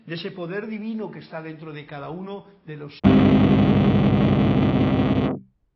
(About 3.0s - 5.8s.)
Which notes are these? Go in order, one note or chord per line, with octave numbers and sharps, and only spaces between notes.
G1 C2 G#2 C3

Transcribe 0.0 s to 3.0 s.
de ese poder divino que está dentro de cada uno de los